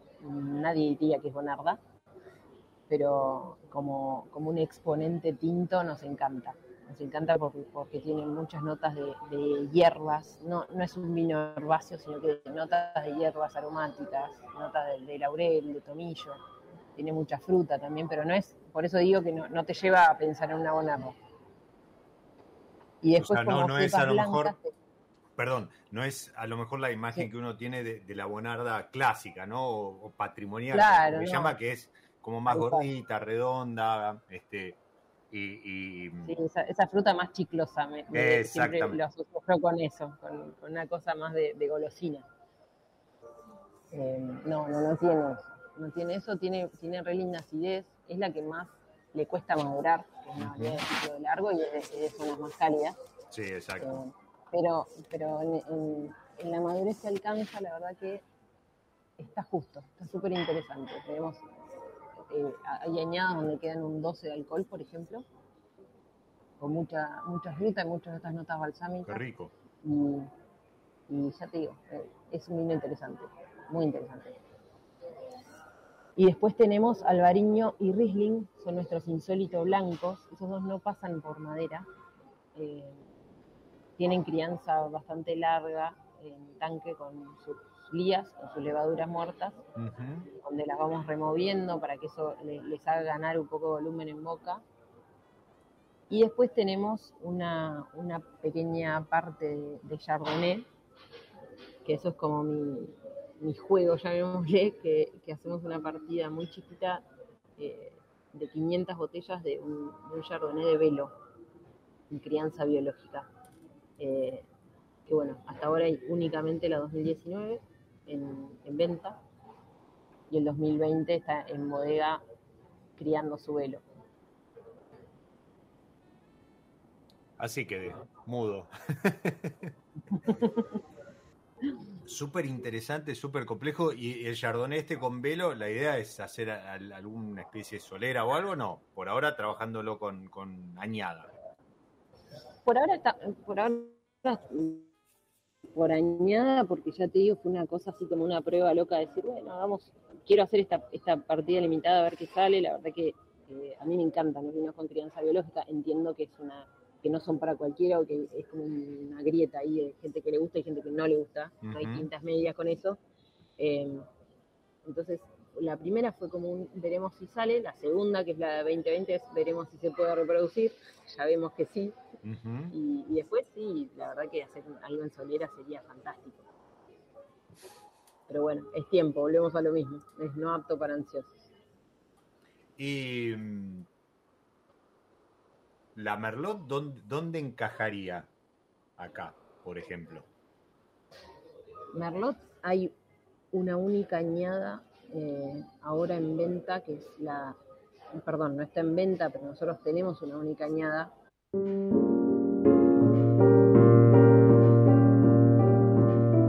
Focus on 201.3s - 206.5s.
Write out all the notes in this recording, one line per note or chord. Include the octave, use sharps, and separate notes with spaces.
G3
A#3 C#4 F4 G#4
G3
A#3 C#4 F4 G#4
A#2
G3 C#4 G4 A#4
A#2
G3 C#4 G4 A#4
A#2
G3 C#4 G4
A#2
G3 C#4 G4
A#2
E4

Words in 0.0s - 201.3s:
nadie diría que es Bonarda, pero como, como un exponente tinto nos encanta. Nos encanta porque, porque tiene muchas notas de, hierbas, no, no es un vino herbáceo, sino que notas de hierbas aromáticas, notas de, laurel, de tomillo, tiene mucha fruta también, pero no es, por eso digo que no, te lleva a pensar en una bonarda. Y después no, no es a lo mejor, perdón, no es a lo mejor la imagen que uno tiene de, la bonarda clásica, ¿no? O, patrimonial, claro, me llama que es como más gordita, redonda, este, y, Sí, esa, fruta más chiclosa, me, siempre lo asocio con eso, con, una cosa más de, golosina. Eh, no, no, no tiene no tiene eso, tiene, tiene re linda acidez, es la que más le cuesta madurar, que es una variedad de largo y es, una más cálida. Sí, exacto. Eh, pero pero en, en, la madurez se alcanza, la verdad que está justo, está súper interesante. Tenemos eh, hay añadas donde quedan un 12 de alcohol, por ejemplo, con mucha, mucha fruta y muchas de estas notas balsámicas. Qué rico. Y, ya te digo, eh, es un vino interesante, muy interesante. Y después tenemos Albariño y Riesling, son nuestros insólitos blancos. Esos dos no pasan por madera. Eh, tienen crianza bastante larga en tanque con sus lías, con sus levaduras muertas, donde las vamos removiendo para que eso les, haga ganar un poco de volumen en boca. Y después tenemos una, pequeña parte de, Chardonnay, que eso es como mi, mi juego, ya que, que hacemos una partida muy chiquita eh, de 500 botellas de un, de un Chardonnay de velo. crianza biológica. Eh, que bueno, hasta ahora hay únicamente la 2019 en, en, venta y el 2020 está en bodega criando su velo. Así que mudo. súper interesante, súper complejo. ¿Y el Chardonnay este con velo, la idea es hacer alguna especie de solera o algo? No, por ahora trabajándolo con, añada. Por ahora está, por ahora añada, porque ya te digo, fue una cosa así como una prueba loca de decir, bueno, vamos, quiero hacer esta, esta partida limitada a ver qué sale. La verdad que eh, a mí me encantan los vinos con crianza biológica, entiendo que es una que no son para cualquiera o que es como una grieta ahí de gente que le gusta y gente que no le gusta, no hay tintas medias con eso. Em, entonces, la primera fue como un veremos si sale, la segunda, que es la de 2020, es veremos si se puede reproducir, ya vemos que sí, y, después sí, la verdad que hacer algo en solera sería fantástico. Pero bueno, es tiempo, volvemos a lo mismo, es no apto para ansiosos. Y mm, la Merlot, ¿dónde, encajaría acá, por ejemplo? Merlot hay una única añada eh, ahora en venta, que es la, perdón, no está en venta, pero nosotros tenemos una única añada